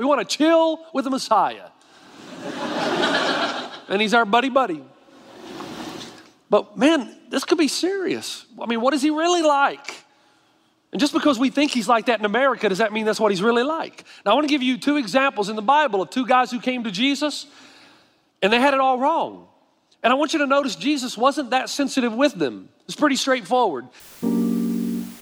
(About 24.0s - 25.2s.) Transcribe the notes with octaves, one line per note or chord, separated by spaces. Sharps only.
F#3 A#3 C#4 D4 G4